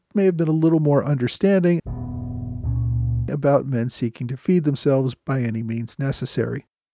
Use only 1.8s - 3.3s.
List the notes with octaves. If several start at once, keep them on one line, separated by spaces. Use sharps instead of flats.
D#1 F#2 C#3 B3
C#2 A#2 G3 C#4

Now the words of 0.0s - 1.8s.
may have been a little more understanding